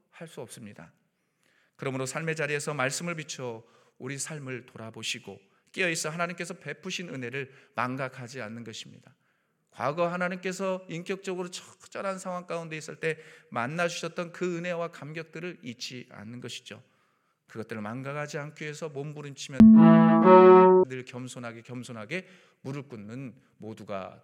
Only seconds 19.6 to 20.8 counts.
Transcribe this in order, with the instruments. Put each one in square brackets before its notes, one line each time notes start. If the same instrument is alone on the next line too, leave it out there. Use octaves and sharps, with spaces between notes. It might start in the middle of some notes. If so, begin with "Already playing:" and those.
Already playing: [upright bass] A3
[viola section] E3
F#3